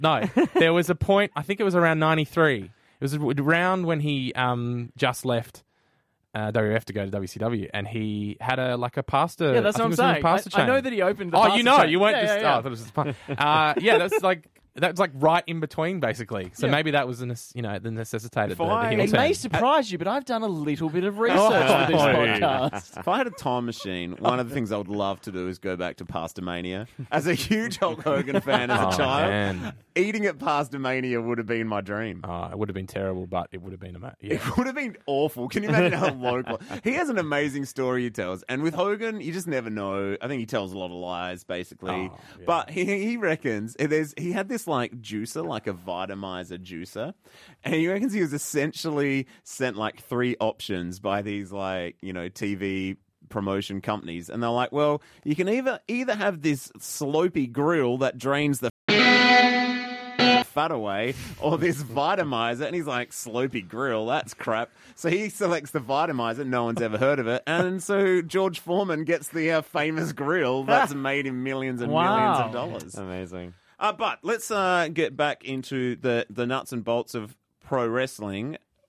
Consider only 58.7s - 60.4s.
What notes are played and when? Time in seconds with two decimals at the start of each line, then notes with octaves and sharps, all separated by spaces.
58.90 G#3
58.99 B3
60.20 B3